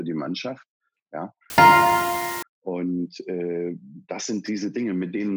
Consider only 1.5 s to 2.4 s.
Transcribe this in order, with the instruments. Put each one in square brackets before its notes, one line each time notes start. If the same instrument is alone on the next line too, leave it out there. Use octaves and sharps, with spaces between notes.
[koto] F4 [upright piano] A#5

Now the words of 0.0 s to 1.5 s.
die Mannschaft, ja.